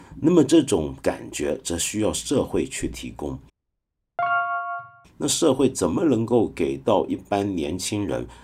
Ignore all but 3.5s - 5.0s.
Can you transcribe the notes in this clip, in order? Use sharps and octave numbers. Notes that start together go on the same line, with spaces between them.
F5 C#6 F6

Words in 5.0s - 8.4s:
那社会怎么能够给到一般年轻人？